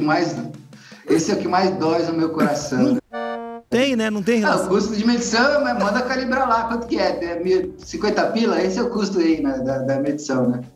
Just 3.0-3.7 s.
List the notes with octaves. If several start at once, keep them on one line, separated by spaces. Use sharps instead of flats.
A#3 D5 F#5